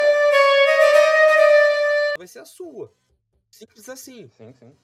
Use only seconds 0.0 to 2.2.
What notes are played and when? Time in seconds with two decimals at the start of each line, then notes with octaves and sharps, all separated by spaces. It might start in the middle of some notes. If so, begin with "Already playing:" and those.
Already playing: D5
0.32 C#5
0.66 D#5
0.80 D5
0.94 D#5
1.28 D#5
1.37 D5